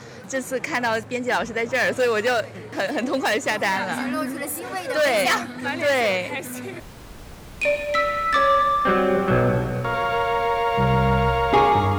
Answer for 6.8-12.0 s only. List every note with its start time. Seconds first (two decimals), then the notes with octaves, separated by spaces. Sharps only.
7.62 D5 D7 D#7
7.94 E6 B6
8.33 C#5 D6 A6
8.85 F#3 G3 C4
9.28 B1 F#3
9.85 A#4 C#5 F5
10.78 C2
11.54 G#4 C#6 D6
11.75 G2